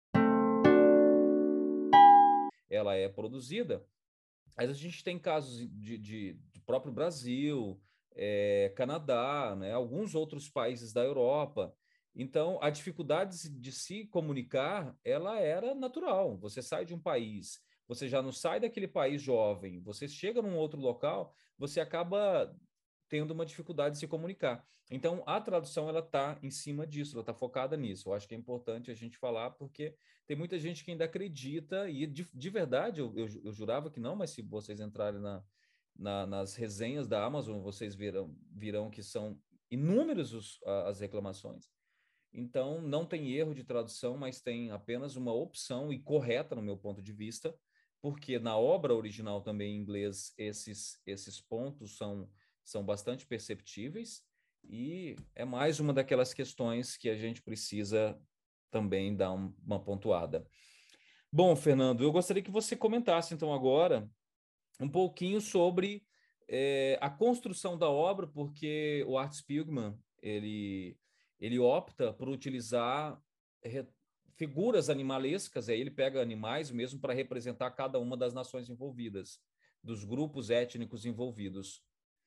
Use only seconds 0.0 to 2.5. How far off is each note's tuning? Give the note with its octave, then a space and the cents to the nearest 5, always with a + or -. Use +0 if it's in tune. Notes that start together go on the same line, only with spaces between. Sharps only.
A3 +20 C4 +20
D4 +0 F#4 +0
G#5 -40 B5 -15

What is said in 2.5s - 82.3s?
ela é produzida. Mas a gente tem casos de, de, de próprio Brasil, é, Canadá, né, alguns outros países da Europa. Então, a dificuldade de se comunicar, ela era natural. Você sai de um país você já não sai daquele país jovem, você chega num outro local, você acaba tendo uma dificuldade de se comunicar. Então, a tradução ela está em cima disso, ela está focada nisso. Eu acho que é importante a gente falar, porque tem muita gente que ainda acredita, e de, de verdade, eu, eu, eu, jurava que não, mas se vocês entrarem na, na, nas resenhas da Amazon, vocês virão, virão que são inúmeras as reclamações. Então, não tem erro de tradução, mas tem apenas uma opção e correta, no meu ponto de vista, porque na obra original também em inglês esses, esses pontos são, são bastante perceptíveis e é mais uma daquelas questões que a gente precisa também dar um, uma pontuada. Bom, Fernando, eu gostaria que você comentasse então agora um pouquinho sobre é, a construção da obra, porque o Art Spiegelman ele, ele opta por utilizar figuras animalescas, aí ele pega animais mesmo para representar cada uma das nações envolvidas, dos grupos étnicos envolvidos.